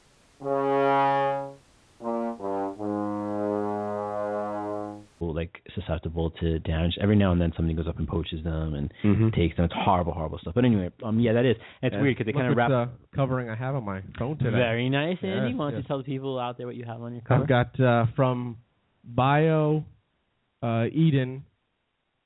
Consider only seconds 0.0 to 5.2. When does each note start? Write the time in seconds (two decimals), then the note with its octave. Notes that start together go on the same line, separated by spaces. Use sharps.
0.43 C#3
2.00 A#2
2.39 G2
2.78 G#2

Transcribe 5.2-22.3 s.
like susceptible to damage. Every now and then somebody goes up and poaches them and Mhm. takes them. It's horrible, horrible stuff. But anyway, um, yeah, that is. It's Yeah. weird because they kind of wrap. the covering I have on my phone today. Very nice, Andy. Yes, Why don't yes. you tell the people out there what you have on your cover? I've got uh, from Bio uh, Eden